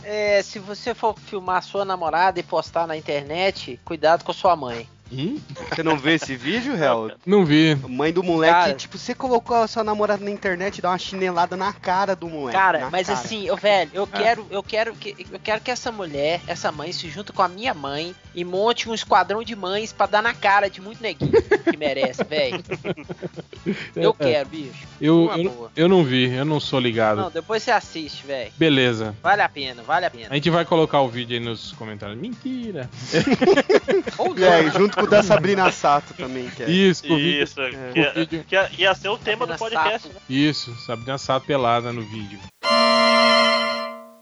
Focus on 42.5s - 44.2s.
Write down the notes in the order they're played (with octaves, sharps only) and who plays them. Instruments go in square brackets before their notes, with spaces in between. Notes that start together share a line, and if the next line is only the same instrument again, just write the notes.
[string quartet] A#3 D5 E5 C6 F6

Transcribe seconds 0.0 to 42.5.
É, se você for filmar sua namorada e postar na internet, cuidado com sua mãe. Hum? Você não vê esse vídeo, Hel? Não vi. Mãe do moleque, Cara. tipo, você colocou a sua namorada na internet e dá uma chinelada na cara do moleque. Cara, mas cara. assim, eu velho, eu quero, eu quero que eu quero que essa mulher, essa mãe se junte com a minha mãe e monte um esquadrão de mães pra dar na cara de muito neguinho que merece, velho. Eu quero, bicho. Eu, eu, eu não vi, eu não sou ligado. Não, depois você assiste, velho. Beleza. Vale a pena, vale a pena. A gente vai colocar o vídeo aí nos comentários. Mentira. Ou não, É, junto com o da Sabrina Sato também, que é. Isso, vídeo. Isso, que, ia- vídeo. que ia- ia ser o tema do Sabrina podcast. Sato. né? Isso, Sabrina Sato pelada no vídeo.